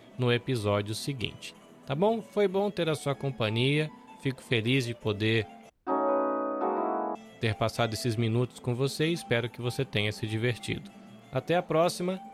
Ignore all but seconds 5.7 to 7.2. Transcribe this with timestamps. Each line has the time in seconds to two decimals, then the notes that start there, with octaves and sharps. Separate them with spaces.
5.87 A3 C#4 D#4 F#4
6.08 B4
6.60 G#3 A#3 F#4 A4
6.77 E4